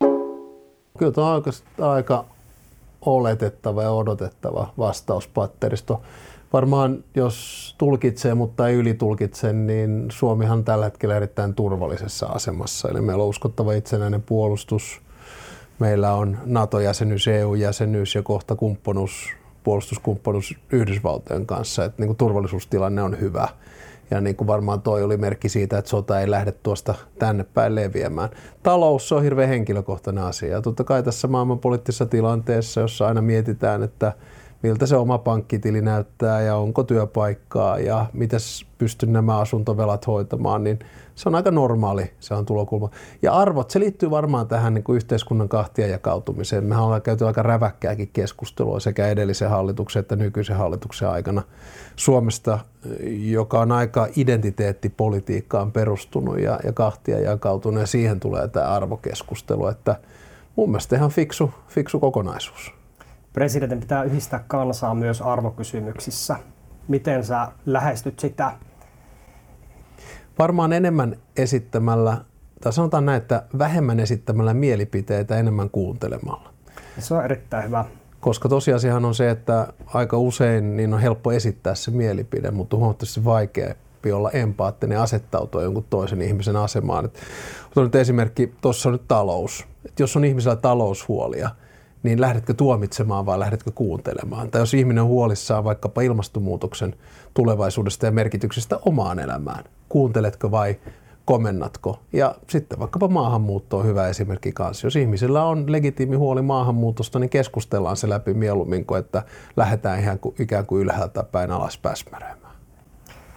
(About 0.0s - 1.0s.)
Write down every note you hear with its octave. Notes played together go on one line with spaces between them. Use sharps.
C#4 F4 G#4 C#5 G5 B5